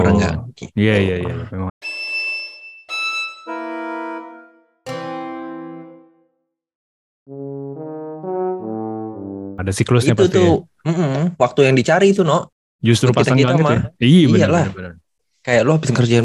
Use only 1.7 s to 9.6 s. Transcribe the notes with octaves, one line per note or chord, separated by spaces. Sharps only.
E7
E6
A#3 E4 A#4 B4
E3 C4
C#3
D#3
F#3
A2
G2